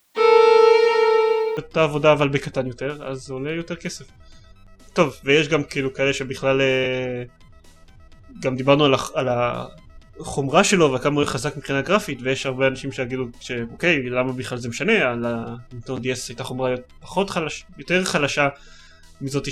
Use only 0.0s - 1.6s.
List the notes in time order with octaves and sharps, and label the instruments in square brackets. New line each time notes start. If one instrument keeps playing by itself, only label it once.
[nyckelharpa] A4 [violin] A#4
[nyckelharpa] A4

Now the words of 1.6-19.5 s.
את העבודה אבל בקטן יותר, אז זה עולה יותר כסף. טוב, ויש גם כאילו כאלה שבכלל... אה, גם דיברנו על, על החומרה שלו וכמה הוא חזק מבחינה גרפית, ויש הרבה אנשים שיגידו שאוקיי, למה בכלל זה משנה, על ה-Nintendo DS הייתה חומרה פחות חלש, יותר חלשה מזאתי